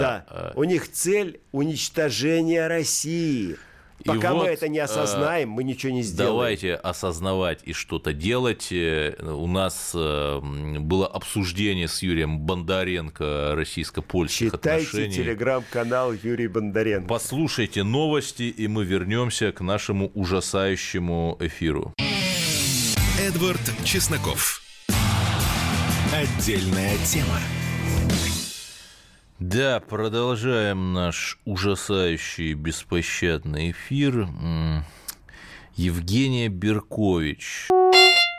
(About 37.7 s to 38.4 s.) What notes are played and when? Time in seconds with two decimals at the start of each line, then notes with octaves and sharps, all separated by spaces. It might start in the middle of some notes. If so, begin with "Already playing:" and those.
Already playing: F#4
37.93 F5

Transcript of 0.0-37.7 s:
Да, а. у них цель уничтожения России. Пока вот, мы это не осознаем, мы ничего не сделаем. Давайте осознавать и что-то делать. Э, у нас э, было обсуждение с Юрием Бондаренко российско-польских Читайте отношений. телеграм-канал Юрий Бондаренко. Послушайте новости, и мы вернемся к нашему ужасающему эфиру. Эдвард Чесноков. Отдельная тема. Да, продолжаем наш ужасающий беспощадный эфир. Евгения Беркович.